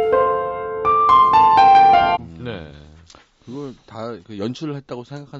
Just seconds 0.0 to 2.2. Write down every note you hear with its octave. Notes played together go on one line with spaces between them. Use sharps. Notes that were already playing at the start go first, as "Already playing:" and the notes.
Already playing: A4 F5
C5
D6
C6
A5
G5
G5
F5